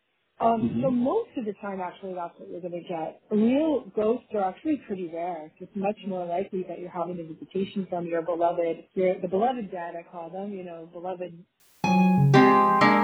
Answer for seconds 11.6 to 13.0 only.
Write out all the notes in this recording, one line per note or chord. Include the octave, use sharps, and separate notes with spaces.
F3 F#3 G#5
C#3
F3 G#3 C4 G4
G#3 A#3 D4 E6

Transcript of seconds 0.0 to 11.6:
Um, hmm so most of the time, actually, that's what you're going to get. Real ghosts are actually pretty rare. It's much more likely that you're having a visitation from your beloved, your, the beloved dad, I call them, you know, beloved